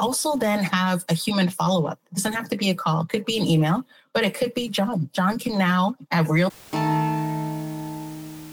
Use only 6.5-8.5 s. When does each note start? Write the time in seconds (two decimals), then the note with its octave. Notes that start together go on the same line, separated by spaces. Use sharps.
6.73 D#3 A3 A4 A5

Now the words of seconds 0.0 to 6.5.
also then have a human follow up? It doesn't have to be a call, it could be an email, but it could be John. John can now, a real